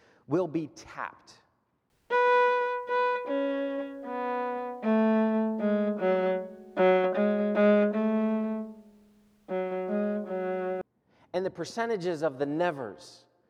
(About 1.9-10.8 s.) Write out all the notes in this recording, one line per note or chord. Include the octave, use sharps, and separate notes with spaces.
B4
B4
C#4
B3
A3
G#3
F#3
F#3
G#3
G#3
A3
F#3
G#3
F#3